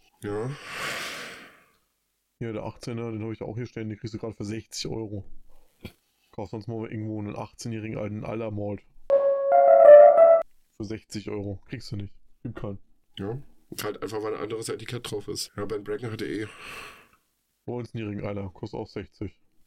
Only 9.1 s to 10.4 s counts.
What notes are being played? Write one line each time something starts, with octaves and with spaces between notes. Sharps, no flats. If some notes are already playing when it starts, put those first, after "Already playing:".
Already playing: C#5
F5
E5
E5
D5
F5
E5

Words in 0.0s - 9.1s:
Ja. Hier, der 18er, den habe ich auch hier stehen, den kriegst du gerade für 60 Euro. Kauf sonst mal irgendwo einen 18-jährigen alten Allermalt